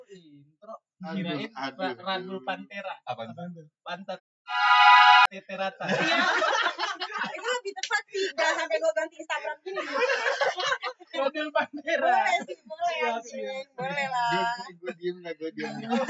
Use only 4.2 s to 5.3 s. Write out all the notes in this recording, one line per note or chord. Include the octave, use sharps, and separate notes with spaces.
F#5 G#5 B5 D#6 F6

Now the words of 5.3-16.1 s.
teterata. Itu lebih tepat sih. Jangan sampai gue ganti Instagram gini. Radul Pantera. Boleh sih, boleh siap. Boleh Gue lah. gue diem dah, gue diem.